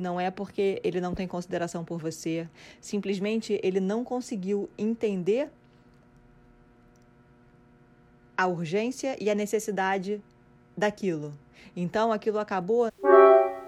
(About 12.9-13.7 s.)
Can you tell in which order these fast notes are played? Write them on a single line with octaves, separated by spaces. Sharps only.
G4 C#4 F#4 E5 G5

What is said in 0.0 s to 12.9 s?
não é porque ele não tem consideração por você, simplesmente ele não conseguiu entender a urgência e a necessidade daquilo. Então aquilo acabou